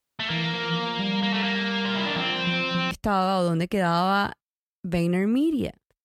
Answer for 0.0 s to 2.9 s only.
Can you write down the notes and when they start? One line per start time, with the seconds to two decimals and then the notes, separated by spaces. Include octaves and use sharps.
0.20 A3
0.29 E3 A#3
0.53 F3
0.69 E3
0.76 F3
0.99 G3
1.23 A#3
1.33 A3
1.43 A#3
1.85 F4
1.95 E4
2.05 D4
2.16 F3 C4
2.47 F3
2.75 F3